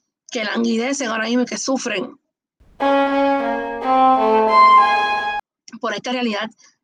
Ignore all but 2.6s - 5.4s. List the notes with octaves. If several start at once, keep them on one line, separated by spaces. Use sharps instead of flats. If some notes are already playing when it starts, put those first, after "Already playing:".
C#4
C#4
A#3
C4
A3
C6
G#5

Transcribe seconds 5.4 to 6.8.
por esta realidad,